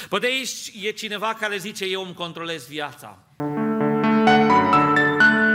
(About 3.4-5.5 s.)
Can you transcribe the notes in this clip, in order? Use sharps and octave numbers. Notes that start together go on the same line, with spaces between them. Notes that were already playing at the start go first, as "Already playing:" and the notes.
Already playing: D3
A3
D3
A3
D3 F#5
F#2 B5
D3 E6
D3 A6
A3 F#6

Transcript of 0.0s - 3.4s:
Poate aici e cineva care zice, eu îmi controlez viața.